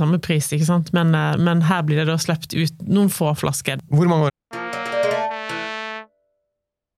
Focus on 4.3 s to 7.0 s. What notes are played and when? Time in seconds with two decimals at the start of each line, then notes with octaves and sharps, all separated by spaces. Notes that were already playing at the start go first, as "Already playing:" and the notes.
4.53 F3 A#3
4.73 F#3
4.86 F#3
4.92 G3
5.03 G#3
5.11 A3
5.31 A3
5.49 E3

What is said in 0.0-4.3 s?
samme pris, ikke sant? Men, eh, men her blir det da sluppet ut noen få flasker. Hvor mange